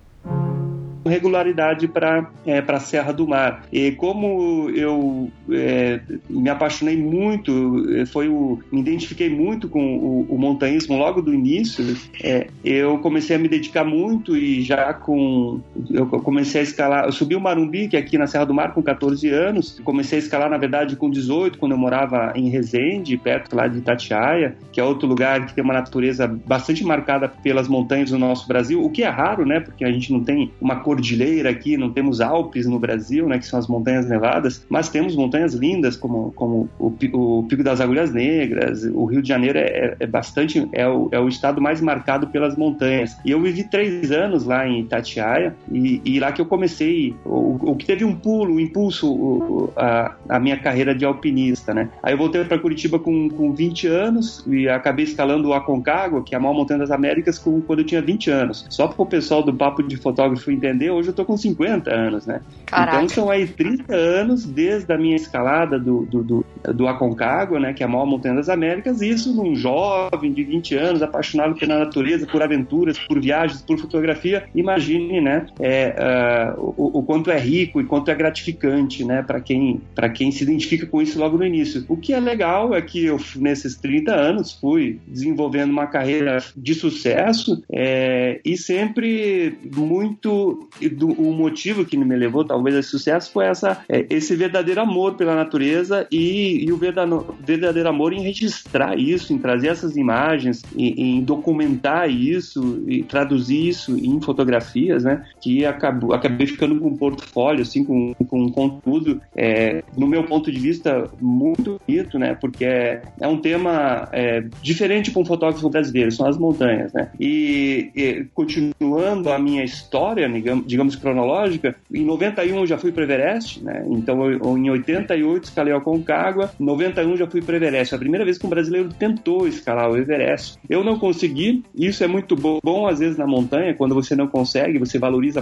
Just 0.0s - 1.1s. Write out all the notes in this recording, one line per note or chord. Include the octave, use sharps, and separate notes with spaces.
C#3 F3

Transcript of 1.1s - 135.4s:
regularidade para é, a Serra do Mar. E como eu é, me apaixonei muito, foi o, me identifiquei muito com o, o montanhismo logo do início, é, eu comecei a me dedicar muito e já com eu comecei a escalar, eu subi o Marumbi, que é aqui na Serra do Mar com 14 anos, comecei a escalar na verdade com 18, quando eu morava em Resende, perto lá de Itatiaia, que é outro lugar que tem uma natureza bastante marcada pelas montanhas do nosso Brasil, o que é raro, né? Porque a gente não tem uma cordilheira aqui, não temos Alpes no Brasil, né? Que são as montanhas nevadas, mas temos montanhas lindas como, como o, o Pico das Agulhas Negras. O Rio de Janeiro é, é bastante é o, é o estado mais marcado pelas montanhas. E eu vivi três anos lá em Itatiaia e, e lá que eu comecei o, o que teve um pulo, um impulso o, a, a minha carreira de alpinista, né? Aí eu voltei para Curitiba com, com 20 anos e acabei escalando o Aconcagua, que é a maior montanha das Américas, com, quando eu tinha 20 anos. Só para o pessoal do Papo de Fotógrafo entender, hoje eu tô com 50 anos, né? Caraca. Então são aí 30 anos desde a minha escalada do, do, do, do Aconcagua, né? Que é a maior montanha das Américas, e isso num jovem de 20 anos, apaixonado pela natureza, por aventuras, por viagens, por fotografia. Imagine, né? É, uh, o, o, quanto é rico e quanto é gratificante, né? Para quem, quem se identifica com isso logo no início. O que é legal é que eu, nesses 30 anos, fui desenvolvendo uma carreira de sucesso, é, e sempre muito do, o motivo que me levou talvez a sucesso foi essa é, esse verdadeiro amor pela natureza e, e, o verdadeiro, verdadeiro amor em registrar isso, em trazer essas imagens, em, em documentar isso e traduzir isso em fotografias, né? Que acabou, acabei ficando com um portfólio assim, com, com um conteúdo é, no meu ponto de vista muito bonito, né? Porque é, é um tema é, diferente para um fotógrafo brasileiro, são as montanhas, né? E, e continuando a minha história, digamos, cronológica, em 91 eu já fui para Everest, né? Então eu, em 88 escalei o Aconcagua, em 91 já fui para Everest. A primeira vez que um brasileiro tentou escalar o Everest. Eu não consegui, isso é muito bom, bom às vezes na montanha, quando você não consegue, você valoriza